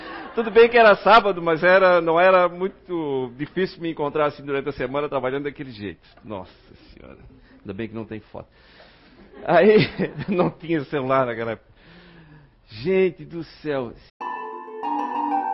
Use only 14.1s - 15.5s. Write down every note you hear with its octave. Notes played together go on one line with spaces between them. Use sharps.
F4 A5 B5
A4
F4
A4
D4 G#5 A#5
F#4 B4 A5 B5
D4 G#5 A#5
F#4 B4 G5 A5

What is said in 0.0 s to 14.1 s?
Tudo bem que era sábado, mas era, não era muito difícil me encontrar assim durante a semana trabalhando daquele jeito. Nossa senhora. Ainda bem que não tem foto. Aí, não tinha celular naquela época. Gente do céu.